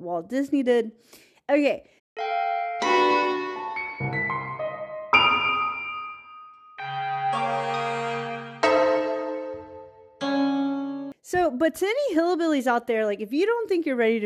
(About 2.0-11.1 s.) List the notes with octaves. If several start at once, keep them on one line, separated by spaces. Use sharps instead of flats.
A4 F5 G5
G2 D4 F#4 B5
A5
C#7
C2
B6
C6
D#5
D#6 D7 F7
C#3 G5
A#3 C#5 F5 D6
D#6
D#4 A4 C5 E5 A5
D3 C#4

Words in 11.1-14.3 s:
So, but to any hillbillies out there, like if you don't think you're ready to